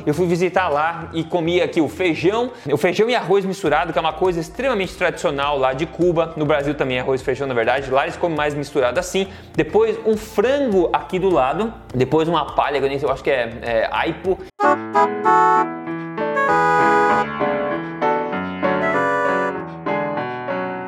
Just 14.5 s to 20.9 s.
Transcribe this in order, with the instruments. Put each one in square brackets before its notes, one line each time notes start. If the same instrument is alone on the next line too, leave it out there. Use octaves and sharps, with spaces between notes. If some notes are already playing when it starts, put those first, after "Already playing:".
[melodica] G#4
[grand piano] A2 [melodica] D4 F#4
[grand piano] G#3 B3 [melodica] E4 G#4
[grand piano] E3 [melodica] F#4 A4
[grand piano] B3 E4
E3
A3 D4
[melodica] C#5
[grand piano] E2 [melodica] G#4 B4
[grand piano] C#3 E3 G#3
D2
C#3 G#3 B3 D4
E3
B3 D4 F#4 A4
F#2
D3 F#3 A3 C#4
[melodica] E5
[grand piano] C#3 [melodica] B4 D5
[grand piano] F#3 C#4
E2
D3 G#3 D4 G#4
B2
F#3 C#4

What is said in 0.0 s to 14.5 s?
Eu fui visitar lá e comi aqui o feijão, o feijão e arroz misturado, que é uma coisa extremamente tradicional lá de Cuba. No Brasil também é arroz e feijão, na verdade. Lá eles comem mais misturado assim. Depois um frango aqui do lado. Depois uma palha, que eu nem sei, eu acho que é, é aipo.